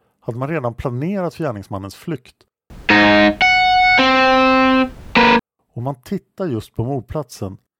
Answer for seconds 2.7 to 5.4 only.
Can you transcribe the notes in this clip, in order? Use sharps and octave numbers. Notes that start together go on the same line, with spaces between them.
G#2 D#4
F#5
C4
A#3 B4